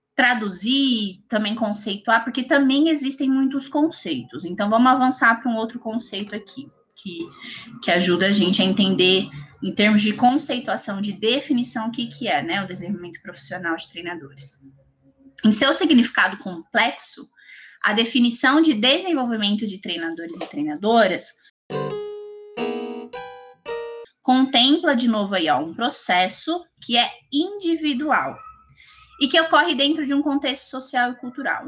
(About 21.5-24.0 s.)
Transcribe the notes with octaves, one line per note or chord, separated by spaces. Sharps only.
C2 D3 B4 C5
G#4
A#3 B3 D#4 E4 G#4 B4
B4 G5 G#5
D4 A#4 D#5